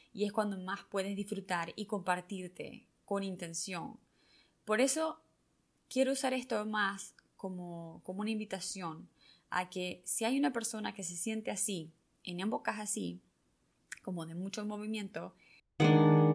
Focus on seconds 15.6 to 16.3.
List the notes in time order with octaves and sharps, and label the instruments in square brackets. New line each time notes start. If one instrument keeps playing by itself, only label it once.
[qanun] D#3 G#3 D4 F#5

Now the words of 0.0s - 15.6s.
y es cuando más puedes disfrutar y compartirte con intención. Por eso quiero usar esto más como, como una invitación a que si hay una persona que se siente así, en épocas así, como de mucho movimiento,